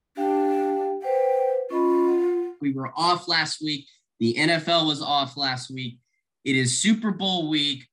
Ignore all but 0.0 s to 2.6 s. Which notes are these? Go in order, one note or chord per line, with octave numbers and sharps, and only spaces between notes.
D4 G4 F5 G5
B4 C5 F#5 G5
C#4 F4 D#5 B5
F#5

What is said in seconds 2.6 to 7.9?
We were off last week. The NFL was off last week. It is Super Bowl week.